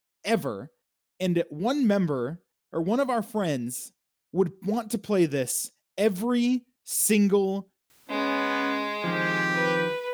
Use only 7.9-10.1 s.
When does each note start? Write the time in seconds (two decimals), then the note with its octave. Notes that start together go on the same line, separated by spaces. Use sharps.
8.09 G#3 B3 C#4
9.04 D#3 F3 C4 G4
9.54 B4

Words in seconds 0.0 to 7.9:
ever. And one member or one of our friends would want to play this every single